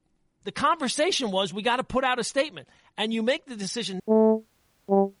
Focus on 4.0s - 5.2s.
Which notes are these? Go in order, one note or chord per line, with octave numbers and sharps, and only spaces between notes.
A3
G3